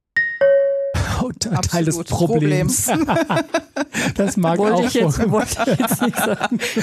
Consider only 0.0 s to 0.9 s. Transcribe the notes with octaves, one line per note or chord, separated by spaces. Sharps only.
A#6
C#5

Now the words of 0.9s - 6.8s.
Oder Teil des Problems. Problems. das mag wollte auch ich jetzt, wollte ich jetzt nicht sagen.